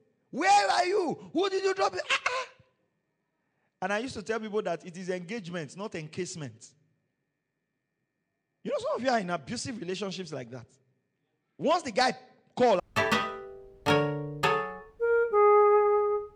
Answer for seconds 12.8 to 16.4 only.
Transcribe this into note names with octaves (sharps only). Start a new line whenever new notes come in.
E4 G4 A4
G4 B4 D#5 E5
D3 A#4 C#5
F#3 G#4 A4 C#5
A#4
G#4